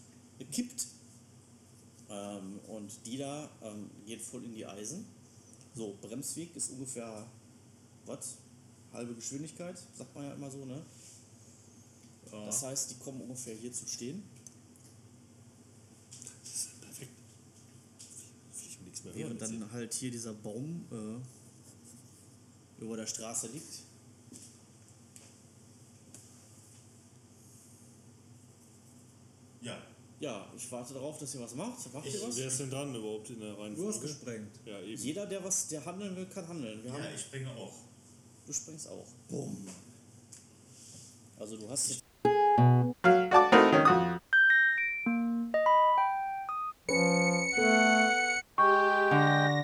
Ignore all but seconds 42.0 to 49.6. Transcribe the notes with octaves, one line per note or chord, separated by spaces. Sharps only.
G#4
B2
F#3 F5
F#4 D5 A5 D6
A3 C4 D#4 E4 F#4 A#4
D#3 C#4
F2 F#4 D#6
G6
A#6
D7
A#3
D#5
B5
G5
D#6
F3 C#4 B4 C#7
A3 B3 A4 F#5
G#3 G4 G5 C#6
D3 A#6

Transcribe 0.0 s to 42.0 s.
kippt. Ähm, und die da ähm, geht voll in die Eisen. So, Bremsweg ist ungefähr, was? Halbe Geschwindigkeit, sagt man ja immer so, ne? Das heißt, die kommen ungefähr hier zu stehen. Das ist perfekt. Während hören. dann halt hier dieser Baum äh, über der Straße liegt. Ja, Ja, ich warte darauf, dass ihr was macht. Macht ihr was? Wer ist denn dran überhaupt in der Du hast Reihenfolge? gesprengt. Ja, eben. Jeder, der was, der handeln will, kann handeln. Wir ja, haben, ich springe auch. du springst auch. Bumm. Also du hast Ich jetzt.